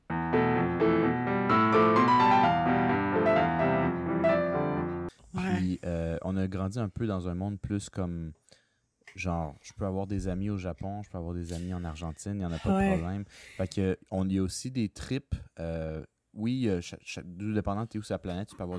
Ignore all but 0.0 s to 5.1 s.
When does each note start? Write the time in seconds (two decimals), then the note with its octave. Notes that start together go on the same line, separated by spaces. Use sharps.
0.10 E2
0.33 B2 A3
0.56 F2
0.80 E3 A3
1.03 B2
1.27 G3
1.49 A2 E6
1.73 F3 A3 D6
1.96 B2 C6
2.08 B5
2.19 G3 A5
2.31 G5
2.43 E2 F5
2.66 B2 G3
2.89 G2
3.12 F3 A3
3.26 E5
3.36 E2 F5
3.59 C3 G3 E5
3.83 F2
4.06 E3 G3
4.24 E5
4.29 F2 D5
4.52 D3 G3
4.76 F2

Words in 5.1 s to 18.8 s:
Ouais. puis euh, on a grandi un peu dans un monde plus comme, genre, je peux avoir des amis au Japon, je peux avoir des amis en Argentine, il n'y en a pas Ouais. de problème. Fait que, on y a aussi des trips, euh, oui, euh, cha- cha- tout dépendant de t'es où sur la planète, tu peux avoir